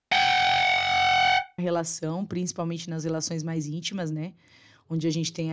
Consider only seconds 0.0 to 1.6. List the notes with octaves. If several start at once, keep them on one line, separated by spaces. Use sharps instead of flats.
F#5 G5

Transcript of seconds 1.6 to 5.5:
relação, principalmente nas relações mais íntimas, né? Onde a gente tem